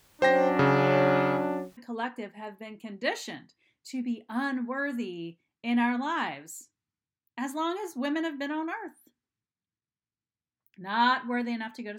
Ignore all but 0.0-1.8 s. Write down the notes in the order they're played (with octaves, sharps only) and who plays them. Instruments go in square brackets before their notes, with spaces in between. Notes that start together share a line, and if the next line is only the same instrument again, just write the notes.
[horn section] F#3 C#4 D4 [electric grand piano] C5 G5 A#6
[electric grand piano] C#3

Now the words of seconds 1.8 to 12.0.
collective, have been conditioned to be unworthy in our lives as long as women have been on earth. Not worthy enough to go to